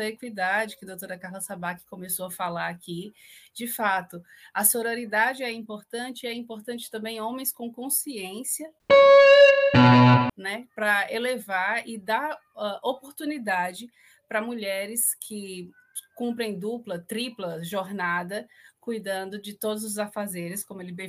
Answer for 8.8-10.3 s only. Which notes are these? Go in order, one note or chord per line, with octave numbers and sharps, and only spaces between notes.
C#5
B2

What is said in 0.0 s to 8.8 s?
equidade, que a doutora Carla Sabac começou a falar aqui. De fato, a sororidade é importante, é importante também homens com consciência,